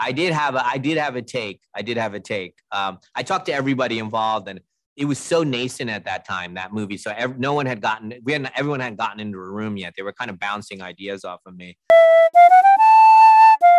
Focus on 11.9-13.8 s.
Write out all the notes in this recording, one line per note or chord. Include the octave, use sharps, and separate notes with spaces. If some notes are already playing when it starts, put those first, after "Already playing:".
Already playing: E5
F5
F#5
G5
A5
F5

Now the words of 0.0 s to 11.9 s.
I did have a I did have a take. I did have a take. Um, I talked to everybody involved, and it was so nascent at that time that movie. So no one had gotten we hadn't everyone hadn't gotten into a room yet. They were kind of bouncing ideas off of me.